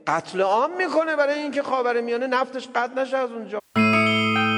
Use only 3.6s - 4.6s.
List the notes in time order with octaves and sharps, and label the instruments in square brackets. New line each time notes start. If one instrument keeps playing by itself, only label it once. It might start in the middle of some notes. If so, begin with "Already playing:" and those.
[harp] A2 [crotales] E6 C7 D#7
[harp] E4 [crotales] D#6 C#7
[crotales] G7
[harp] G5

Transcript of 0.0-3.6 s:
قتل عام می‌کنه برای اینکه خاور میانه نفتش قطع نشه از اونجا.